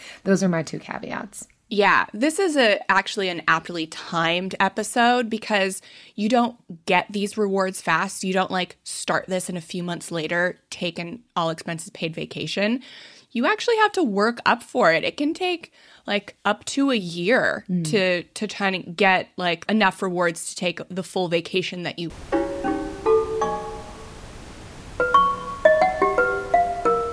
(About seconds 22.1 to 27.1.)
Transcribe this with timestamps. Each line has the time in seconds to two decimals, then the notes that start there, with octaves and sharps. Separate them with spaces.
22.32 D4 E4 F4 G4 B4 C#5
22.64 C#4 D#4 G4
23.06 F#4 A4 A5
23.41 D5 D#5 G#5 C#6
25.00 B4
25.14 C#6
25.65 D#5
25.81 F#5
26.02 G4
26.18 B4
26.54 F5
26.85 A#4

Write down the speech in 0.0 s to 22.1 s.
those are my two caveats. Yeah, this is a actually an aptly timed episode because you don't get these rewards fast. You don't like start this and a few months later take an all expenses paid vacation. You actually have to work up for it. It can take like up to a year mm. to to try to get like enough rewards to take the full vacation that you